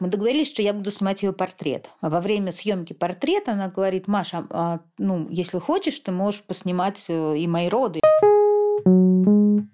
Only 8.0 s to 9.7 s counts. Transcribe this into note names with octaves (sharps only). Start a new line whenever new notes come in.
D#5
G#4
F#3
G#3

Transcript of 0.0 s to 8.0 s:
Мы договорились, что я буду снимать ее портрет. А во время съемки портрета она говорит, Маша, а, ну, если хочешь, ты можешь поснимать э, и мои роды.